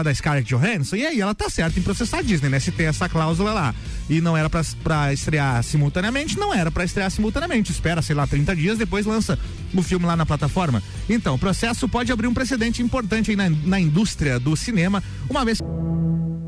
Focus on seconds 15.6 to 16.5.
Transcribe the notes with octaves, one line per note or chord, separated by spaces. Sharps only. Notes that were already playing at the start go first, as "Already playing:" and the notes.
Already playing: F1 D#2 C#3 E3